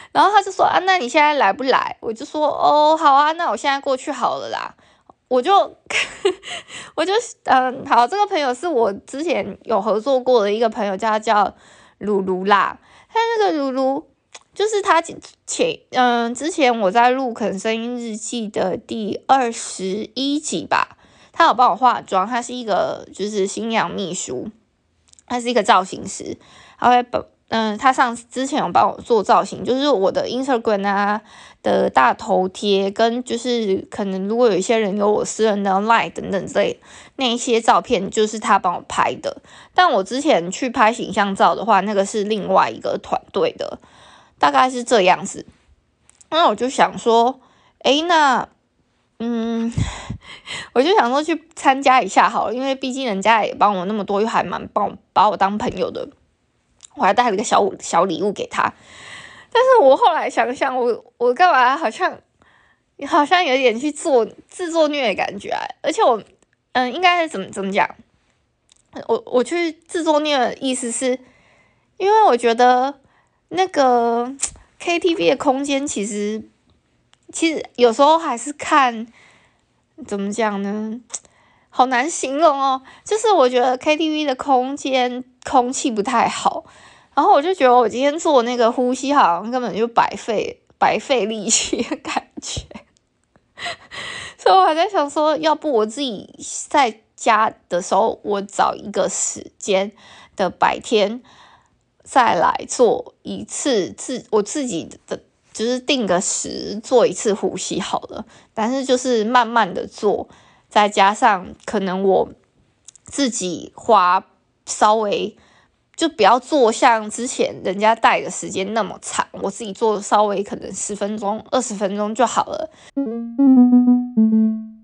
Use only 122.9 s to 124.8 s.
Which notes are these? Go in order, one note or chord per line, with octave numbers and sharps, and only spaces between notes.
C#4
A3
A#3
C#4
C4
B3
B3
B3
A3
A3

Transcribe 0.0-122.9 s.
然后他就说啊，那你现在来不来？我就说哦，好啊，那我现在过去好了啦。我就我就嗯，好，这个朋友是我之前有合作过的一个朋友，叫他叫。露露啦，他那个露露就是他前嗯，之前我在录可能声音日记的第二十一集吧，他有帮我化妆，他是一个就是新娘秘书，他是一个造型师，他会把嗯，他上之前有帮我做造型，就是我的 Instagram 啊 的大头贴，跟就是可能如果有一些人有我私人的 Line 等等之类的。那一些照片，就是他帮我拍的。但我之前去拍形象照的话，那个是另外一个团队的，大概是这样子。那我就想说，诶，那嗯，我就想说去参加一下好了，因为毕竟人家也帮我那么多，又还蛮帮我把我当朋友的。我还带了一个小小礼物给他，但是我后来想想，我我干嘛好像好像有点去做自作孽的感觉啊！而且我嗯，应该是怎么怎么讲？我我去自作孽的意思是，因为我觉得那个 KTV 的空间其实 其实有时候还是看怎么讲呢？好难形容哦，就是我觉得 KTV 的空间空气不太好。然后我就觉得我今天做那个呼吸好像根本就白费白费力气的感觉，所以我还在想说，要不我自己在家的时候，我找一个时间的白天再来做一次自我自己的就是定个时做一次呼吸好了，但是就是慢慢的做，再加上可能我自己花稍微就不要做像之前人家带的时间那么长，我自己做稍微可能十分钟、二十分钟就好了，